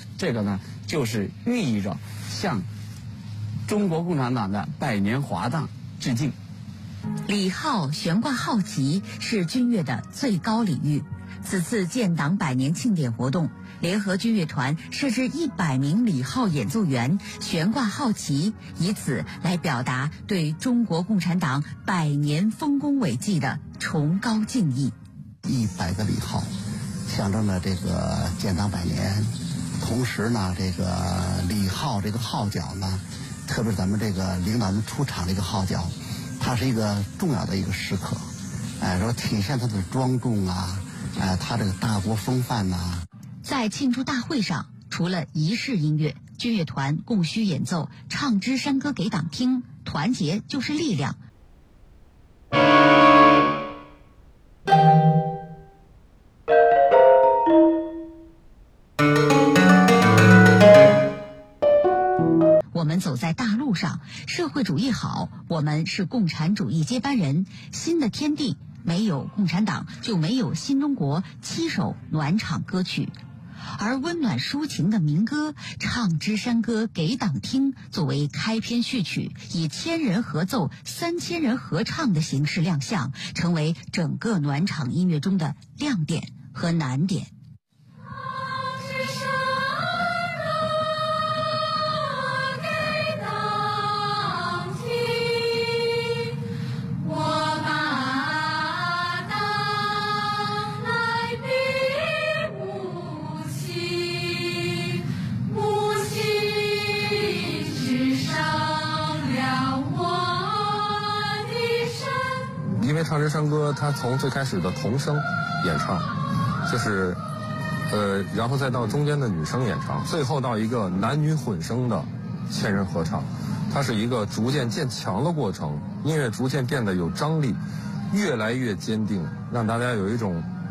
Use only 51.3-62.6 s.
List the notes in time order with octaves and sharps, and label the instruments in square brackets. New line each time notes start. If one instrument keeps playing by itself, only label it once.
[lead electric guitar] D3 A3 [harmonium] D#4 B4 F5 [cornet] C#5
[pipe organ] D#3 E3 [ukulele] G4 D#5 G5
[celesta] A#4 D#5 F5 G6
C#5 F5
G#4 B4 C5 E5 F5 A#5
A#5
E4 D#5
[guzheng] D3
A#4
C#4
F#3
D5
A#3
A2
F#3
B4
A#4
G#3
C#3
[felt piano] D5
F#4
E3
D#5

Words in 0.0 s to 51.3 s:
这个呢就是寓意着向中国共产党的百年华诞致敬。礼号悬挂号旗是军乐的最高礼遇。此次建党百年庆典活动，联合军乐团设置一百名礼号演奏员悬挂号旗，以此来表达对中国共产党百年丰功伟绩的崇高敬意。一百个礼号，象征着这个建党百年。同时呢，这个礼号这个号角呢，特别是咱们这个领导人出场这个号角，它是一个重要的一个时刻，哎，说体现它的庄重啊。哎，他这个大国风范呐，在庆祝大会上，除了仪式音乐，军乐团共需演奏《唱支山歌给党听》，团结就是力量。